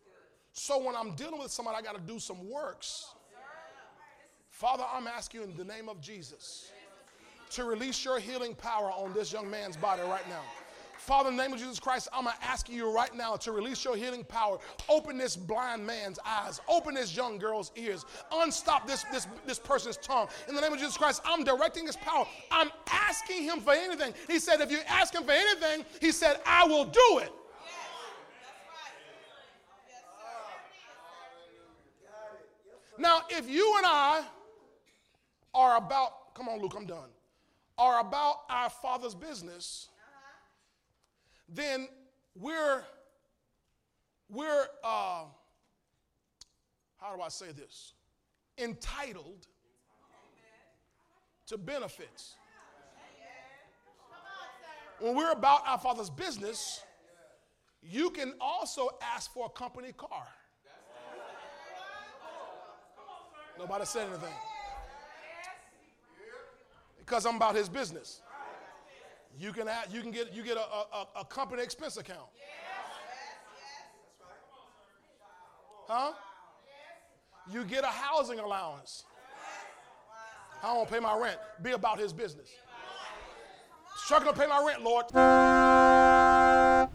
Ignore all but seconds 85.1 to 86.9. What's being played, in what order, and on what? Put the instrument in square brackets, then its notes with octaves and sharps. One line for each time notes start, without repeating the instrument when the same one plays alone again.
[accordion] C4 [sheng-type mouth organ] F4 C5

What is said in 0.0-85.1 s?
So when I'm dealing with somebody, I got to do some works. Father, I'm asking you in the name of Jesus to release your healing power on this young man's body right now. Father, in the name of Jesus Christ, I'm asking you right now to release your healing power. Open this blind man's eyes. Open this young girl's ears. Unstop this, this, this person's tongue. In the name of Jesus Christ, I'm directing his power. I'm asking him for anything. He said, if you ask him for anything, he said, I will do it. Now, if you and I are about, come on, Luke, I'm done, are about our Father's business, then we're we're uh, how do I say this? Entitled to benefits. When we're about our Father's business, you can also ask for a company car. Nobody said anything. Because I'm about his business. You can add, you can get you get a, a, a company expense account. Huh? You get a housing allowance. I don't pay my rent. Be about his business. Struggling to pay my rent, Lord.